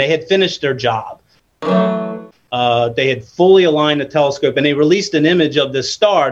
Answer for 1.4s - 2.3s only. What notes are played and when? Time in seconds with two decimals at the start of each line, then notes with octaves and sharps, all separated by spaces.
1.62 D#3
1.65 E3
1.68 F#3
1.71 A3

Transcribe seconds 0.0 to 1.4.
They had finished their job.